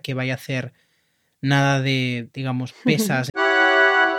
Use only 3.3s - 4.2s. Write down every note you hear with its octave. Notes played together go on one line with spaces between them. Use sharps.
E4 G4 C#5 F#5 F#6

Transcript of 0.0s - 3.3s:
que vaya a hacer nada de, digamos, pesas